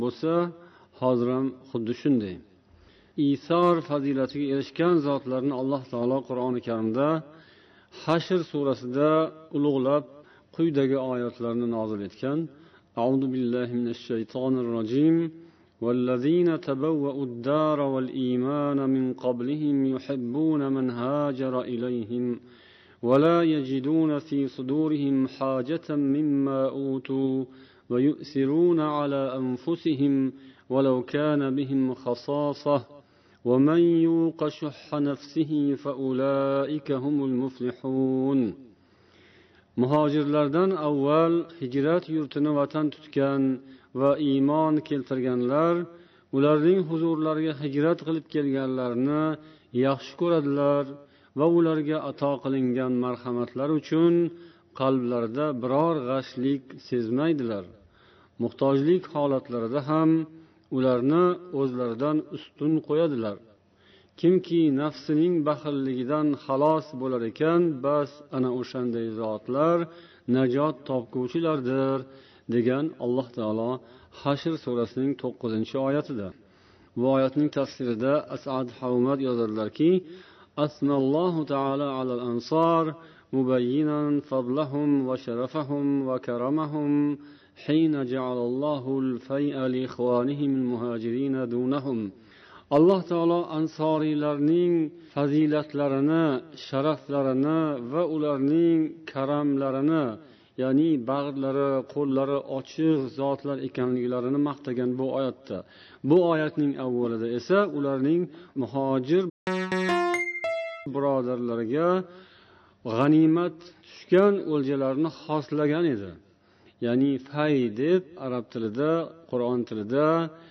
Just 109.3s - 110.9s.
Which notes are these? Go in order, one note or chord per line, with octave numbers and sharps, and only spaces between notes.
F#3
F#3
F4
C7
E5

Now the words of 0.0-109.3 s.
bo'lsa hozir ham xuddi shunday isor fazilatiga erishgan zotlarni alloh taolo qur'oni karimda hashr surasida ulug'lab quyidagi oyatlarni nozil etgan أعوذ بالله من الشيطان الرجيم والذين تبوأوا الدار والإيمان من قبلهم يحبون من هاجر إليهم ولا يجدون في صدورهم حاجة مما أوتوا ويؤثرون على أنفسهم ولو كان بهم خصاصة ومن يوق شح نفسه فأولئك هم المفلحون muhojirlardan avval hijrat yurtini vatan tutgan va iymon keltirganlar ularning huzurlariga hijrat qilib kelganlarni yaxshi ko'radilar va ularga ato qilingan marhamatlar uchun qalblarida biror g'ashlik sezmaydilar. Muhtojlik holatlarida ham ularni o'zlaridan ustun qo'yadilar. Kimki nafsining baxilligidan xalos bo'lar ekan bas ana o'shanday zotlar najot topguvchilardir degan alloh taolo hashr surasining to'qqizinchi oyatida. Bu oyatning tafsirida asad havmat yozadilarki أثنى الله تعالى على الأنصار مبينا فضلهم وشرفهم وكرمهم حين جعل الله الفيء لإخوانهم المهاجرين دونهم. alloh taolo ansoriylarning fazilatlarini sharaflarini va ularning karamlarini ya'ni bag'rlari qo'llari ochiq zotlar ekanliklarini maqtagan bu oyatda. Bu oyatning avvalida esa ularning muhojir